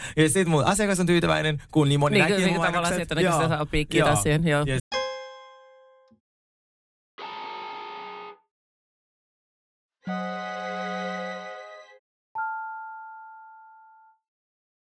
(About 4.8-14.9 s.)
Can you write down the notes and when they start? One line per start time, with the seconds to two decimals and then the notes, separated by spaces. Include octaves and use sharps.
4.92 C5 G#5
7.19 G#4 B4 F#5 A5 A#5
10.07 F#3 G#4 C5 D#5 F#5 B6
12.35 A5 F6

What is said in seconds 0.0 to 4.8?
Ja sit mun asiakas on tyytyväinen, kun niin moni Niin, näkee niin, mun tavallaan niin, kun se saa piikkiä taas siihen, joo, Ja joo.